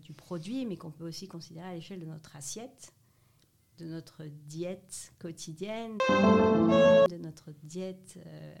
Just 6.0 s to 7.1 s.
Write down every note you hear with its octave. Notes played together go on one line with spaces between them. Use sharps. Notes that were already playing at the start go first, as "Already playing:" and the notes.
Already playing: C5
G2
A3
A3
E3
A3 C#5
A3